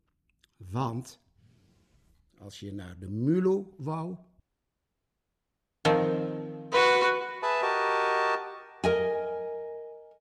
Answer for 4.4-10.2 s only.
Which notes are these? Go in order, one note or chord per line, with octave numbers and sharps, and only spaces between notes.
D#3 F3 C4
F#4 B4
G#4 B4 E5 A5 B5
F#4 G4 A#4 D#5 A5
A#4 D#5 G#5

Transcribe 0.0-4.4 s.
Want als je naar de MULO wou,